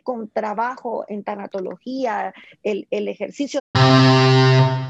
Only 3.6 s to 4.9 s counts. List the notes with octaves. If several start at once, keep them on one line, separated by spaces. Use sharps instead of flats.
C3 G4